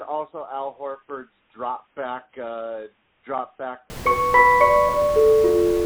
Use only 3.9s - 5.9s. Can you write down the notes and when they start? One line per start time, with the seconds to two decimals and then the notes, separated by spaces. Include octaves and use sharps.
4.06 B4 C#6 C#7
4.34 B4 B5 B6
4.61 D5 C#6 C#7
4.89 D5
5.16 A4
5.44 F4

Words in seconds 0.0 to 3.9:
also Al Horford's drop back uh, drop back